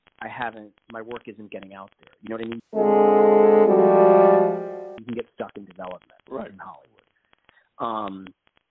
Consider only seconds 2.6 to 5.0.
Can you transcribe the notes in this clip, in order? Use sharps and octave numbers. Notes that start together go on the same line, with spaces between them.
D3 G#3 C4 F4 A4
F3 G3 G#3 F#4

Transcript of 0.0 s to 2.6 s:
I haven't. My work isn't getting out there. You know what I mean?